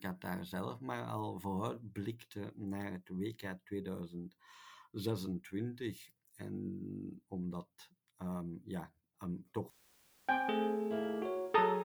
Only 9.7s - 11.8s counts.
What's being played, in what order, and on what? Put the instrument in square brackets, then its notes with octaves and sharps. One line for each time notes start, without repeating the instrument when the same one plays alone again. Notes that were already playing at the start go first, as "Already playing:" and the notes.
[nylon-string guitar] C4 G#5 [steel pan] G5
[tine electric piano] A3 G#4 A4
[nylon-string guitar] D#2 A#3 E4
[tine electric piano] F#4 C#5 [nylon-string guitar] A#4
[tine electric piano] F#3 G#4 [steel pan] A4 A#5 D#6